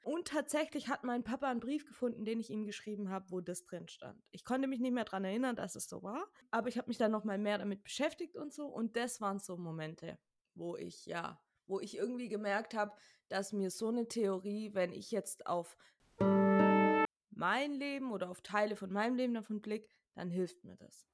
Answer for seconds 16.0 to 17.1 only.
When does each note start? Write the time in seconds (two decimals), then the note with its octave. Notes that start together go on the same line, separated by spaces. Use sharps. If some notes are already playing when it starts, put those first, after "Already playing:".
16.20 G3 A4
16.59 D#4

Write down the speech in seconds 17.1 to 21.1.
mein Leben oder auf Teile von meinem Leben davon blicke, dann hilft mir das.